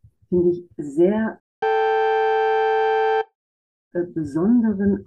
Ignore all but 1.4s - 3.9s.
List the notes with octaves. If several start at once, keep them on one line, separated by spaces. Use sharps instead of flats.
A4 G5